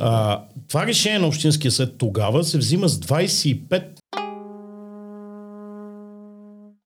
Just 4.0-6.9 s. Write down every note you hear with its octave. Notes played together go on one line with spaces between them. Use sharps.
G#3 G4 G#4